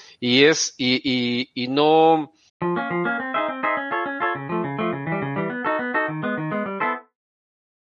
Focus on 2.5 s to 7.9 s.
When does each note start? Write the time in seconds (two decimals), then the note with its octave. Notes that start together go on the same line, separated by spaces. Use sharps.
2.62 F3
2.76 A#3 C#4
2.91 F3
3.05 A#3 C#4
3.20 C4
3.34 D#4 G#4 C5 E5
3.48 C4
3.63 D#4 G#4 C5 E5
3.77 C#4
3.91 F4 A4 C#5
4.06 C#4
4.20 F4 A4 C#5
4.35 C#3
4.49 F3 A3
4.64 C#3
4.79 F3 A3
4.93 C#3
5.07 E3
5.12 G3
5.22 C#3
5.36 E3 G3
5.50 B3
5.65 D#4 F#4 A4
5.79 B3
5.94 D#4 F#4 A4
6.08 D#3
6.23 G#3 B3
6.38 D#3
6.51 G#3 B3
6.66 G3
6.80 B3 E4 A4 C5